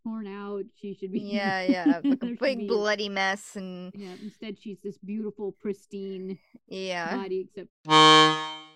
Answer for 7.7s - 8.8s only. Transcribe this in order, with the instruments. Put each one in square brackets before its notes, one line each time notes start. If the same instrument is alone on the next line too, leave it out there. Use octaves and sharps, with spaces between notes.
[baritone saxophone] D#3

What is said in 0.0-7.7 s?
torn out. She should be. Yeah, yeah. Like a big be- bloody mess and Yeah. Instead, she's this beautiful, pristine yeah. body, except